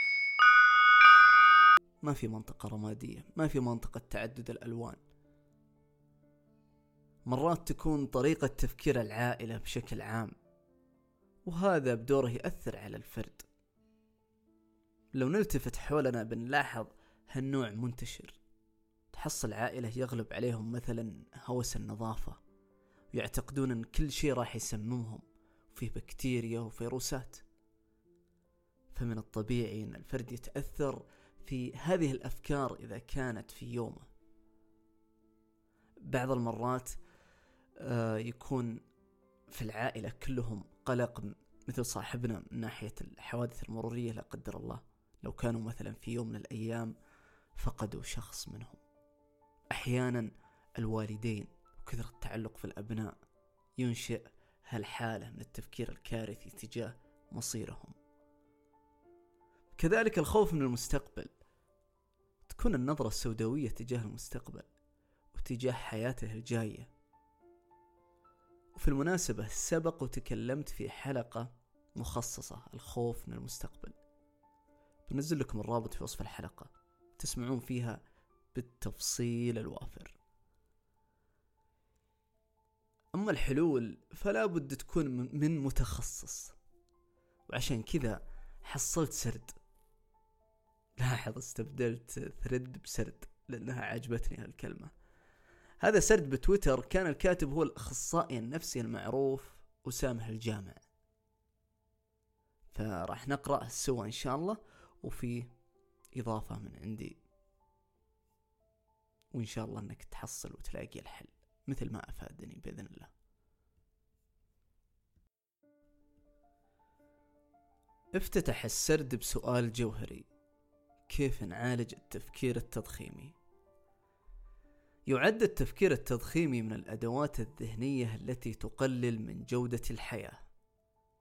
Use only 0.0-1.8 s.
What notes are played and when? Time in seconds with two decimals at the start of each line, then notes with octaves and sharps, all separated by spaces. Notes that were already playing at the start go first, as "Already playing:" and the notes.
Already playing: C#7
0.39 D#6 F#6
1.01 D#6 G6 D7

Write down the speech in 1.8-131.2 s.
ما في منطقة رمادية ما في منطقة تعدد الألوان. مرات تكون طريقة تفكير العائلة بشكل عام وهذا بدوره يأثر على الفرد. لو نلتفت حولنا بنلاحظ هالنوع منتشر. تحصل عائلة يغلب عليهم مثلا هوس النظافة ويعتقدون إن كل شيء راح يسممهم وفيه بكتيريا وفيروسات فمن الطبيعي إن الفرد يتأثر في هذه الأفكار إذا كانت في يومه. بعض المرات يكون في العائلة كلهم قلق مثل صاحبنا من ناحية الحوادث المرورية لا قدر الله. لو كانوا مثلا في يوم من الأيام فقدوا شخص منهم. أحيانا الوالدين وكثرة التعلق في الأبناء ينشئ هالحالة من التفكير الكارثي تجاه مصيرهم. كذلك الخوف من المستقبل. تكون النظرة السوداوية تجاه المستقبل وتجاه حياته الجاية. وفي المناسبة سبق وتكلمت في حلقة مخصصة الخوف من المستقبل. بنزل لكم الرابط في وصف الحلقة تسمعون فيها بالتفصيل الوافر. أما الحلول فلا بد تكون من متخصص. وعشان كذا حصلت سرد. لاحظ استبدلت ثريد بسرد لأنها عجبتني هالكلمة. هذا سرد بتويتر كان الكاتب هو الأخصائي النفسي المعروف أسامة الجامع. فراح نقرأ سوا إن شاء الله وفي إضافة من عندي. وإن شاء الله أنك تحصل وتلاقي الحل مثل ما أفادني بإذن الله. افتتح السرد بسؤال جوهري كيف نعالج التفكير التضخيمي؟ يعد التفكير التضخيمي من الأدوات الذهنية التي تقلل من جودة الحياة.